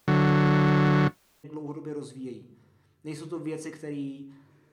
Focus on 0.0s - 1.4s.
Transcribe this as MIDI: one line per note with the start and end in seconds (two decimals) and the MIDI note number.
0.08 1.07 50
0.08 1.07 54